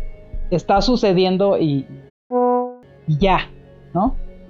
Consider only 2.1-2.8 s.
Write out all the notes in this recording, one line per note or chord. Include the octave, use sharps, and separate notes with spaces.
B3